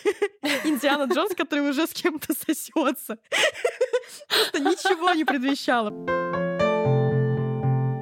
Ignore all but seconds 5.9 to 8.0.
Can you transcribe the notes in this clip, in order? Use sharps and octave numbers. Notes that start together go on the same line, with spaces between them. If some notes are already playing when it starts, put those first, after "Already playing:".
Already playing: F3 A3 C4
F4 C5
F3 C#5
A3 D5
C3
C3
C3
C3